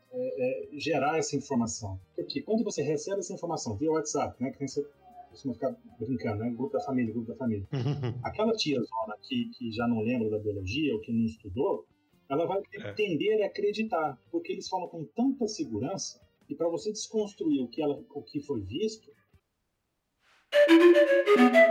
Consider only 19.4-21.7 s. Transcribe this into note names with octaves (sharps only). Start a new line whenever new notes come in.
D5
E4
F4
D5
C#5
G#4
B3
E5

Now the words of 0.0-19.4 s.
é, é, gerar essa informação. Porque quando você recebe essa informação via WhatsApp, né, que você costuma ficar brincando, né, grupo da família, grupo da família, aquela tia zona que, que já não lembra da biologia ou que não estudou, ela vai é. tender a acreditar, porque eles falam com tanta segurança e para você desconstruir o que, ela, o que foi visto